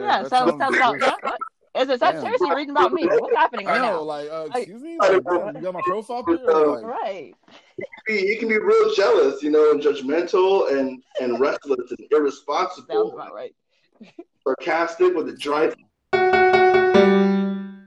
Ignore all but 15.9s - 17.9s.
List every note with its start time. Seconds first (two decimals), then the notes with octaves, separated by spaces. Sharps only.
16.13 F#4
16.33 F#4
16.53 F#4
16.74 F#4
16.94 G3